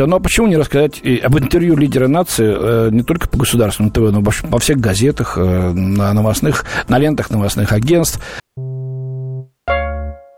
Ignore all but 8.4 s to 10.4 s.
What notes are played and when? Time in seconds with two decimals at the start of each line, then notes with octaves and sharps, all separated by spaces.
8.57 C3
9.68 D2 C#5 F5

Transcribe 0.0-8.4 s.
Да, ну, а почему не рассказать об интервью лидера нации э, не только по государственному ТВ, но во всех газетах, э, на новостных, на лентах новостных агентств,